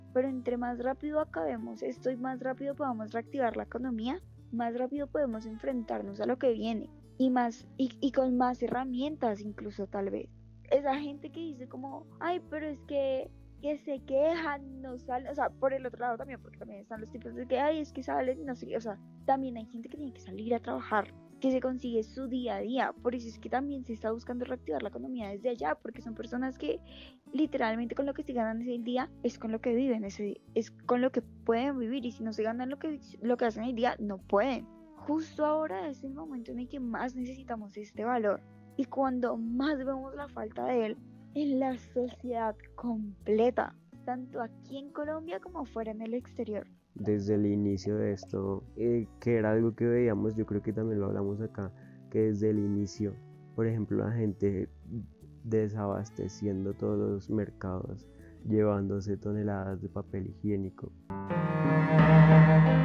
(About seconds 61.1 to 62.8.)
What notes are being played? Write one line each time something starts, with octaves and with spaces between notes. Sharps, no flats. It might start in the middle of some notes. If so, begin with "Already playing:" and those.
Already playing: G2
D#3 F3
C#3
C#2
C#2
C4